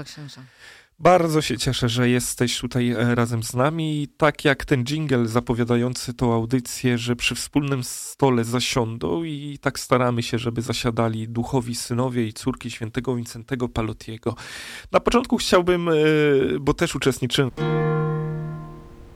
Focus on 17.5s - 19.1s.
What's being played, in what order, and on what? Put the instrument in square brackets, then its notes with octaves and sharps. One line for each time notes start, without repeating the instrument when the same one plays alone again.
[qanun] D#3 A#3 F4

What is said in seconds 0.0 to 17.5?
księża. Bardzo się cieszę, że jesteś tutaj e, razem z nami. Tak jak ten jingle zapowiadający tą audycję, że przy wspólnym stole zasiądą i tak staramy się, żeby zasiadali duchowi synowie i córki świętego Wincentego Palotiego. Na początku chciałbym, e, bo też uczestniczyłem